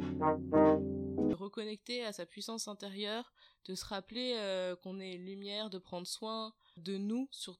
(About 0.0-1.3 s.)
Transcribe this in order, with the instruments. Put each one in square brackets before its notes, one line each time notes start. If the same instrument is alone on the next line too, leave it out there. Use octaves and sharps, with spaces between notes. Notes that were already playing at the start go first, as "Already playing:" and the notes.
Already playing: [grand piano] F2 D3 F#3
[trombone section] D#3
[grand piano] F2 D3 G3 [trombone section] D#3
[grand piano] D#3 G#3 B3